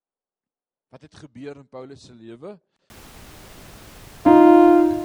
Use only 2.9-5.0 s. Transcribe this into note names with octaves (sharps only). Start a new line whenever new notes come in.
D#4 F4